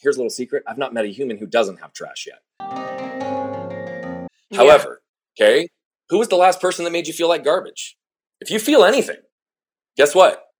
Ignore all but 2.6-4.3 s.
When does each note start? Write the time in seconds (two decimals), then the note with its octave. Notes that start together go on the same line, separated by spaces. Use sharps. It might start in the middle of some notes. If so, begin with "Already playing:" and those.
Already playing: D#3 G3 A#3 G4
2.71 C3
2.76 D#4
2.87 G3
2.98 C4
3.03 A#3
3.20 G#2 C#4
3.37 G#2
3.53 F3
3.70 A#3
3.87 A#3
4.03 F2